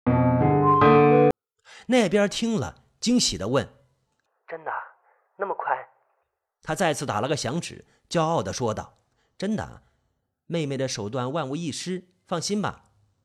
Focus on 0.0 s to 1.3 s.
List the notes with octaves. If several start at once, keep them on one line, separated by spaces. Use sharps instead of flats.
F2 B2
G2 D3 G#4
C6
D3 A#3 D#6 G6 B6
B4